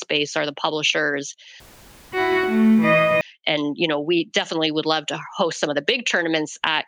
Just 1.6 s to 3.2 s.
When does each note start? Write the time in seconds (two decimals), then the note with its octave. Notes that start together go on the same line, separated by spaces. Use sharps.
2.14 E4 F#4
2.47 A3
2.81 E3 D#5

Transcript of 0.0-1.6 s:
space are the publishers